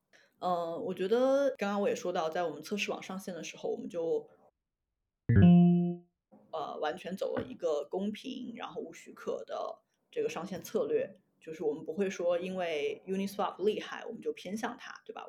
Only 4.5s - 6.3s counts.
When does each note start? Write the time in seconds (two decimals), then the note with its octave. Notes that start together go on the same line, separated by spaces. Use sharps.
5.29 A#2
5.36 G2
5.42 F3